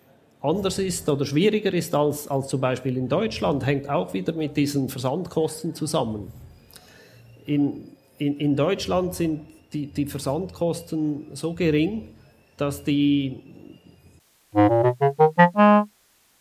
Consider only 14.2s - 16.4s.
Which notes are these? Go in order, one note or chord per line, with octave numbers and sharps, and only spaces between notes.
G#2
A#2
B2
C#3
D#3
F3
G#3